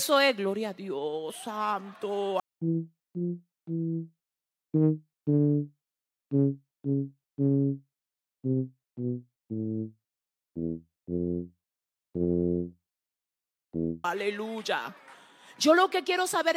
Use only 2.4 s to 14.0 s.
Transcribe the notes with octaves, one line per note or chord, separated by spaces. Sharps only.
E3
F3
E3
D#3
D3
C#3
C#3
C#3
C3
B2
A2
E2
F2
F2
E2